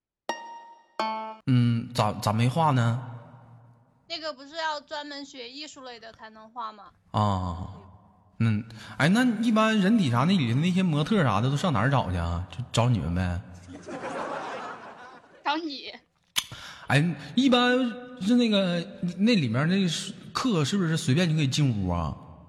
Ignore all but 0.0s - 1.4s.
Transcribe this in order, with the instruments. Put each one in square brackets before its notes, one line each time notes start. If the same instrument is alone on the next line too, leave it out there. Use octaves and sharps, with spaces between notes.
[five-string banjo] A#5
A3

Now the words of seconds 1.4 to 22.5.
嗯，咋咋没画呢？那个不是要专门学艺术类的才能画吗？啊，嗯，哎，那一般人体啥那里的那些模特啥的都上哪儿找去啊？就找你们呗。找你。哎，一般是那个那里面那是课是不是随便就可以进屋啊？